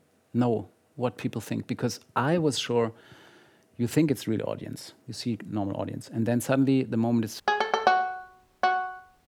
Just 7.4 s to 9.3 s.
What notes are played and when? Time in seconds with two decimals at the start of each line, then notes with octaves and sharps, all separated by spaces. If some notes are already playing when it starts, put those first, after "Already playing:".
7.48 G#4
7.60 A4
7.74 A4
7.87 F#4
8.63 F#4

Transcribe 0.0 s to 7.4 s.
know what people think because I was sure you think it's real audience, you see normal audience, and then suddenly the moment is